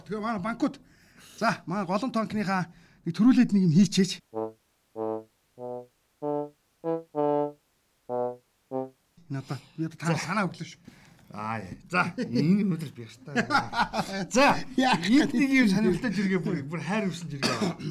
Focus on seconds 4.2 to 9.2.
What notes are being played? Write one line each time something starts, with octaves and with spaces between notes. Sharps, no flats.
A2
A2
B2
D3
E3
D3
B2
C3